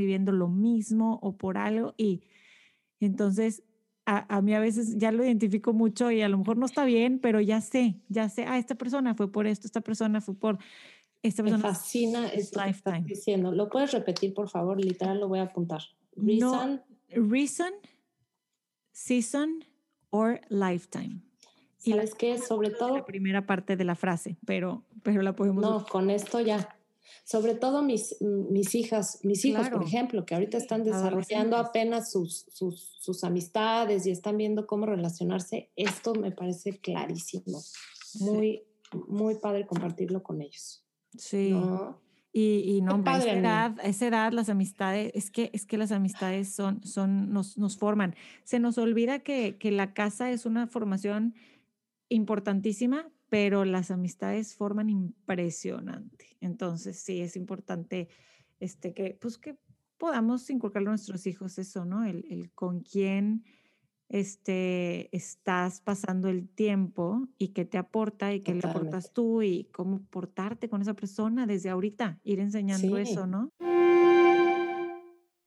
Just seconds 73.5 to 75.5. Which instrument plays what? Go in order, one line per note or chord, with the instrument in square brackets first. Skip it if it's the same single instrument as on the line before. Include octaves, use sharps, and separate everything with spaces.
[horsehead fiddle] F4 G5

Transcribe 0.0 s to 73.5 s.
viviendo lo mismo o por algo. Y entonces a, mí a veces ya lo identifico mucho y a lo mejor no está bien, pero ya sé, ya sé, ah, esta persona fue por esto, esta persona fue por esta persona. Me fascina que estás diciendo. ¿Lo puedes repetir, por favor? Literal, lo voy a apuntar. Reason. reason, season or lifetime. Y ¿Sabes qué? Sobre todo... La primera parte de la frase, pero, pero la podemos... No, con esto ya sobre todo mis, mis hijas, mis hijos, por ejemplo, que ahorita están desarrollando apenas sus, sus, sus, amistades y están viendo cómo relacionarse, esto me parece clarísimo. Muy, muy padre compartirlo con ellos. Sí. Y, y no, a esa edad, esa edad las amistades, es que, es que las amistades son, son, nos, nos forman. Se nos olvida que, que la casa es una formación importantísima, pero las amistades forman impresionante. Entonces, sí, es importante este, que, pues, que podamos inculcarle a nuestros hijos eso, ¿no? El, el con quién este, estás pasando el tiempo y qué te aporta y qué le aportas tú y cómo portarte con esa persona desde ahorita, ir enseñando eso, ¿no?